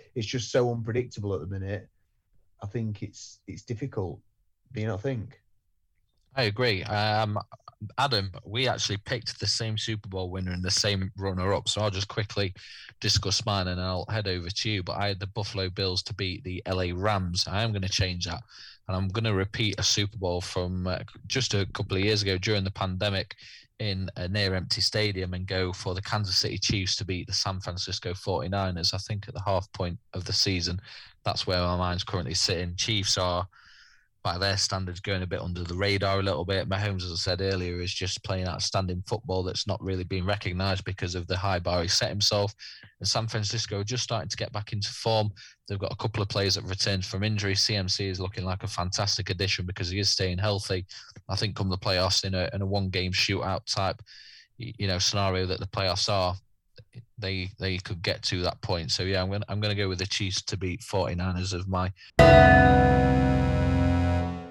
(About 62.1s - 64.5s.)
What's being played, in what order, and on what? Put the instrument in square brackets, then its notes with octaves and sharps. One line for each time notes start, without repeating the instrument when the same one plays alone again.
[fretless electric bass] C2 D3 [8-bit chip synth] F2 [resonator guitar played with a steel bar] B3 [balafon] E5